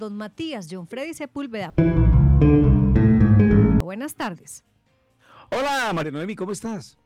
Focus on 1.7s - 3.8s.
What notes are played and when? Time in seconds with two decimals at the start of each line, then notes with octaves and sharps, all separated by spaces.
1.78 E3
1.97 A#1
2.13 C#2
2.42 D3
2.64 C2
2.96 A2
3.20 G#2
3.40 G#3
3.51 A1